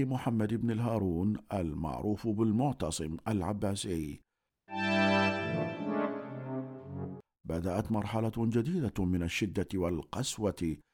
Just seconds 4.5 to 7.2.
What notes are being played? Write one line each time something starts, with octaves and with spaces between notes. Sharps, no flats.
G2 G3 E4 G5 A5
A#2 D3 E3 F3 A3
G#3 A3 C#4 D4
C3
F#2 C#3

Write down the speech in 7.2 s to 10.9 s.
بدأت مرحلة جديدة من الشدة والقسوة